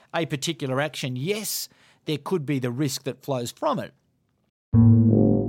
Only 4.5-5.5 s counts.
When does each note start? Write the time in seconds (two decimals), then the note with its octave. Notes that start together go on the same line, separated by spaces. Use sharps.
4.74 A2 A#3
5.07 G1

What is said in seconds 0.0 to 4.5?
a particular action, yes, there could be the risk that flows from it.